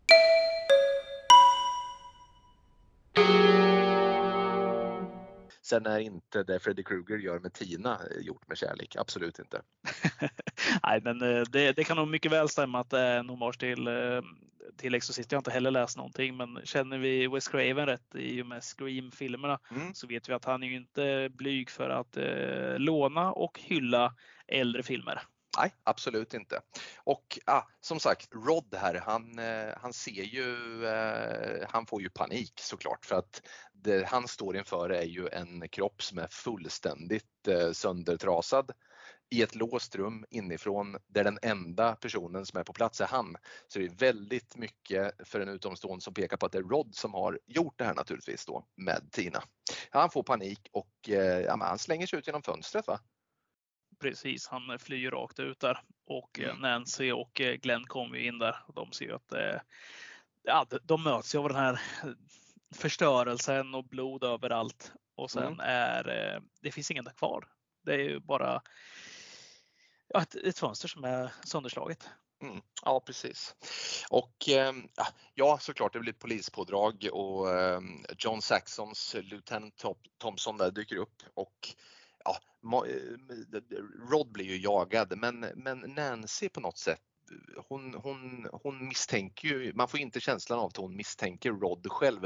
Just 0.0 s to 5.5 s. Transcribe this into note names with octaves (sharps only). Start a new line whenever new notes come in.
E5 D7
C#5
B5
A#2 F#3 G4 G#4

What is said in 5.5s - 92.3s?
Sen är inte det Freddy Krueger gör med Tina eh, gjort med kärlek, absolut inte. Nej men det, det, kan nog mycket väl stämma att det är en hommage till, till Exorcist. Jag har inte heller läst någonting men känner vi Wes Craven rätt i och med Scream-filmerna mm. så vet vi att han är ju inte blyg för att eh, låna och hylla äldre filmer. Nej, absolut inte. Och ah, som sagt, Rod här, han, eh, han ser ju, eh, han får ju panik såklart för att det han står inför är ju en kropp som är fullständigt eh, söndertrasad i ett låst rum inifrån där den enda personen som är på plats är han. Så det är väldigt mycket för en utomstående som pekar på att det är Rod som har gjort det här naturligtvis då med Tina. Han får panik och eh, ja, han slänger sig ut genom fönstret va? Precis, han flyr rakt ut där och Mm. Nancy och Glenn kommer ju in där och de ser ju att eh, ja, de möts ju av den här förstörelsen och blod överallt och sen Mm. är eh, det finns ingen där kvar. Det är ju bara ja, ett, ett fönster som är sönderslaget. Mm, ja precis. Och eh, ja såklart det blir ett polispådrag och eh, John Saxons Lieutenant Thompson där dyker upp och ja, eh, Rod blir ju jagad men, men Nancy på något sätt hon, hon, hon misstänker ju, man får inte känslan av att hon misstänker Rod själv